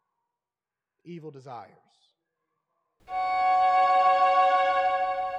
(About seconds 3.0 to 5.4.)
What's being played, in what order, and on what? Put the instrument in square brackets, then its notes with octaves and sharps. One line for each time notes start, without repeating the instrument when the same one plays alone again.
[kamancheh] C#5 F#5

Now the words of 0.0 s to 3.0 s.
Evil desires.